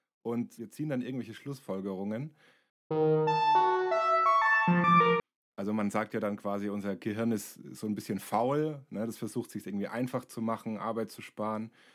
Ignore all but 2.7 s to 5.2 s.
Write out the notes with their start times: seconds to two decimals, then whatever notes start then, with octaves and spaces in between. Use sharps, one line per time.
2.90 D#3
3.27 A5
3.55 F#4
3.91 E5
4.26 C#6
4.42 A5
4.68 F3
4.84 D6
5.00 A#4